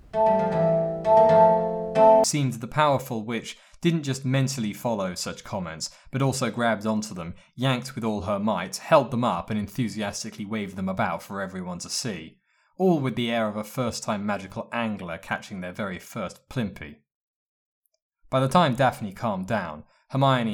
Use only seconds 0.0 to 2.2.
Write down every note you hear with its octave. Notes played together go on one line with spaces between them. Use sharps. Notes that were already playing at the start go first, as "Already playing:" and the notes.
A3
G3
F3
E3 G3
A3
A#3
F3 A3
A3 C4